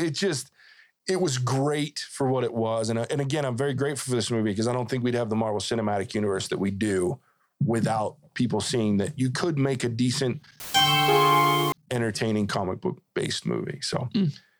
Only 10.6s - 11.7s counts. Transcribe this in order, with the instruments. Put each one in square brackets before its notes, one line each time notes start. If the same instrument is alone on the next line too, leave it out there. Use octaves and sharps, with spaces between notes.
[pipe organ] D3 C6 [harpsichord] G5 [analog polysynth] C#6 E6
[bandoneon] F4 [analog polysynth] G#4 C#6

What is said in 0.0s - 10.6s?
it just it was great for what it was. And, and again, I'm very grateful for this movie because I don't think we'd have the Marvel Cinematic Universe that we do without people seeing that you could make a decent,